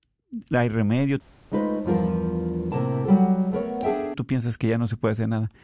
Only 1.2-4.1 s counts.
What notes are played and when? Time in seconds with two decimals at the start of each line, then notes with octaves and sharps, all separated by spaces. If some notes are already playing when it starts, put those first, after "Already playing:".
1.52 G#3 A3 D#4 F4 B4 C5
1.85 E2 G2 F3 F4 A#4
2.72 A2 C3 F#3 A#3 A#4 A5
3.05 F#3 G3 F#4 A4
3.52 A3 B3 A#4 C#5
3.83 D4 G#4 A4 E5 G5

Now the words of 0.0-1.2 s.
hay remedio?